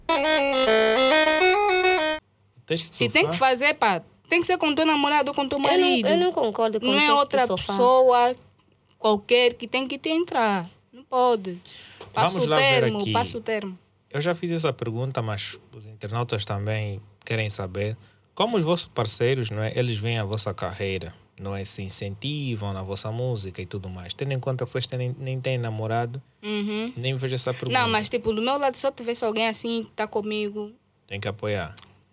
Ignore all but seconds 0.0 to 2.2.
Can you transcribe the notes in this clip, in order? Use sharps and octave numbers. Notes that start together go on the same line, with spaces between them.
E4
C#4
D#4
C#4
C4
A3
C4
D#4
D#4
F#4
G#4
F#4
F#4
D#4